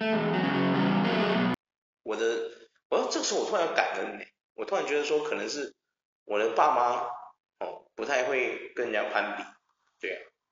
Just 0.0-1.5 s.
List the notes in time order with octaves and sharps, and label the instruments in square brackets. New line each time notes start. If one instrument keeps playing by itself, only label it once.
[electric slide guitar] A3
E2 G#3
F#3
C#3
F#3
E2 G3
F#3 A#3
A3
G#3
A3
B2